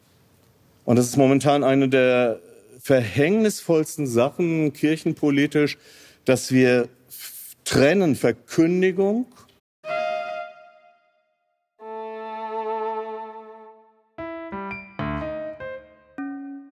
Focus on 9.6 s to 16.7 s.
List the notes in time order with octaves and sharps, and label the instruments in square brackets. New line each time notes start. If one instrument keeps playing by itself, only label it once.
[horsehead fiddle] D#5 F5
[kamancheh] A3 A4
[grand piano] E4
G3
D7
D2
D#4
C5
[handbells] C#4